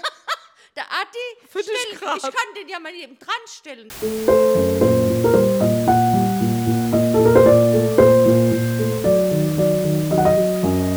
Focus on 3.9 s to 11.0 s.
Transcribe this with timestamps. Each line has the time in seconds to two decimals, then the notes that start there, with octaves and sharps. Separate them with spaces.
4.02 A3
4.28 A3 C5
4.55 F#2
4.81 A#2 C5
5.08 A#2
5.24 A#4
5.34 G3 C5
5.61 A#2 D#5
5.87 A#2 F#5
6.13 G3
6.40 A#2
6.67 A#2
6.93 A#2 D#5
7.14 A#2 A4
7.25 A#4
7.35 C5
7.45 A#2 D5
7.73 A3
7.98 A#2 C5
8.26 A#2
8.51 A#2
8.78 A3
9.04 F#3 D5
9.31 D#3
9.58 F#3 D5
9.84 D#3
10.11 F#3 D#5
10.18 F#5
10.25 D#5
10.37 F#3
10.63 F#2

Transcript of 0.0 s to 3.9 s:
Der Adi, stell, grad. ich kann den ja mal neben dran stellen.